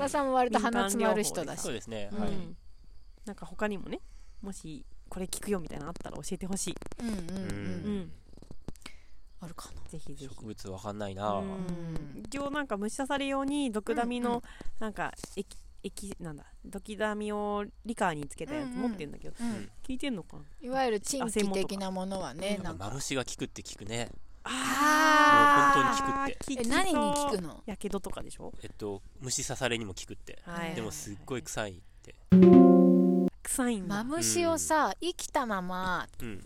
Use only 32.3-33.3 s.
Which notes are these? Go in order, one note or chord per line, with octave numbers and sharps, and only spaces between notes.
F#3
F4
C4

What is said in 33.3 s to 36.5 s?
臭いんだマムシをさ生きたままうん。